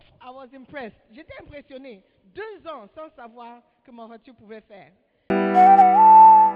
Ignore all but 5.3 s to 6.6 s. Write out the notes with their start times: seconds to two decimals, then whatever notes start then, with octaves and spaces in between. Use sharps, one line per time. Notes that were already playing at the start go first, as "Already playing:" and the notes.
Already playing: G3 B3 E4
5.55 F#5
5.67 G5
5.77 G5
5.81 F#5
5.98 A5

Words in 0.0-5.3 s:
I was impressed. J'étais impressionné. Deux ans sans savoir que ma voiture pouvait faire.